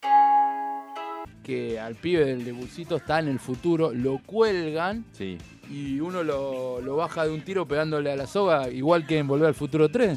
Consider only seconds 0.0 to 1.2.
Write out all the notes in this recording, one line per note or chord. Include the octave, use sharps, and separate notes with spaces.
C#4 E4 G#4 C#5
E4 G#4 E5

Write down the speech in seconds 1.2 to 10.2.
que al pibe del de busito está en el futuro, lo cuelgan Sí. Y uno lo, lo baja de un tiro pegándole a la soga, igual que en Volver al Futuro 3.